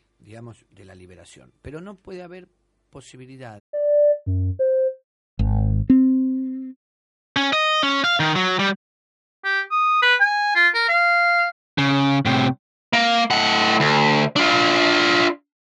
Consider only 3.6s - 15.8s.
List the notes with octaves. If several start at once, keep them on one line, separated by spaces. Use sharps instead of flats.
D5
F#2
C5
G#1
C4
C#4
D#5
C#4
F5
D#3
F#3
G3
G4
D#6
B4
G#5
F4
A#4
F5
C#3
A2 C3
A#3
A2 F#5
D2
D4 F4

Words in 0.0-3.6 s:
digamos, de la liberación. Pero no puede haber posibilidad